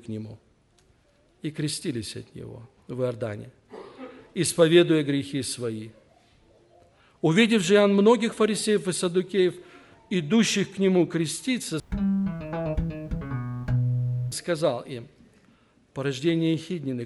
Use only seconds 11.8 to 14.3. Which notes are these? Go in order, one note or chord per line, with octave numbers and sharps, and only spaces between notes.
G#3
G3
E3
D#3
E3
D#3
E3
D#3
E3
C#3
B2
B2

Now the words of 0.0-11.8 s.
к нему и крестились от него в Иордане, исповедуя грехи свои. Увидев же Иоанн многих фарисеев и садукеев, идущих к нему креститься,